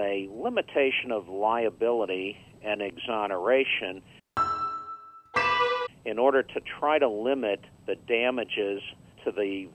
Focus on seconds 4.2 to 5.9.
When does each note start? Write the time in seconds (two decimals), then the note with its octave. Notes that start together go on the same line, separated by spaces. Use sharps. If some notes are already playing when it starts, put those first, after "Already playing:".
4.37 E6
5.36 B4 D6 B6 E7